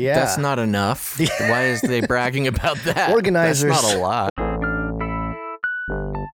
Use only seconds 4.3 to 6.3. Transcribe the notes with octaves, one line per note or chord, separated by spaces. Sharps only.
A1 C4 G#4
D4 F6
E4 A4 B5
F#6
G1
A5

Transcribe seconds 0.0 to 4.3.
Yeah. That's not enough. Why is they bragging about that? Organizers, That's not a lot.